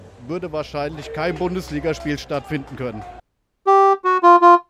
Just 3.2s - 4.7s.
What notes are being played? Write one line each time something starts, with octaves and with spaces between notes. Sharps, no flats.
G4
F#4
F4
F4